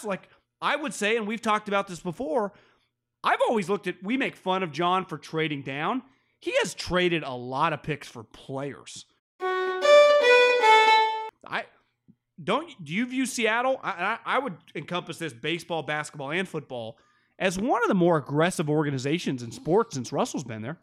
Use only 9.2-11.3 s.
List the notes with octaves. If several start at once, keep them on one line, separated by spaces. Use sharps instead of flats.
F#4
D5
B4
A4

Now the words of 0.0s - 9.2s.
Like, I would say, and we've talked about this before, I've always looked at, we make fun of John for trading down. He has traded a lot of picks for players.